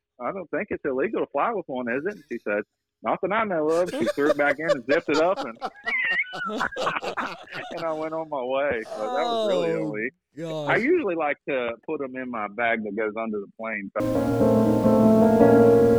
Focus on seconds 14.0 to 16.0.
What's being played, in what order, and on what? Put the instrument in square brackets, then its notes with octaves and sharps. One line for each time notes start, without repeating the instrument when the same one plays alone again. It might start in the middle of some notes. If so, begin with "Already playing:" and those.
Already playing: [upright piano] A#2 C4 D#4
A#3 C#4
A#2
A3 C4
A3 C4 D#4
A3 C4
F3 A3
A#3
A#2 A#3 C#4
A#2